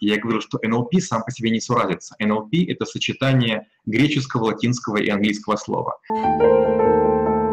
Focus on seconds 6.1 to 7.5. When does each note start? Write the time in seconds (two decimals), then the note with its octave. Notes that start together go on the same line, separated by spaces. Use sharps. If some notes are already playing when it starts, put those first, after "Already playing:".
Already playing: A3 A5
6.23 D#2 G5
6.40 A#4
6.44 A3 C5
6.64 A3 A#4
6.79 A4
6.85 D#2 A#4
7.05 A3
7.26 A3 A4